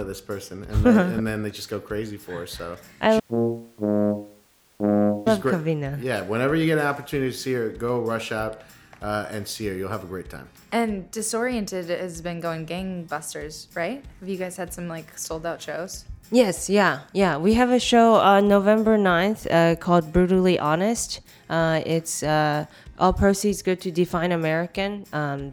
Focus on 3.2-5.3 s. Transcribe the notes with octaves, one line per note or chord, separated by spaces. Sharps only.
A#2
G#2
G#2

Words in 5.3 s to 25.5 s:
love great. Covina. Yeah, whenever you get an opportunity to see her, go rush out uh, and see her. You'll have a great time. And Disoriented has been going gangbusters, right? Have you guys had some like sold out shows? Yes, yeah, yeah. We have a show on November 9th uh, called Brutally Honest. Uh, it's uh, all proceeds go to Define American. Um,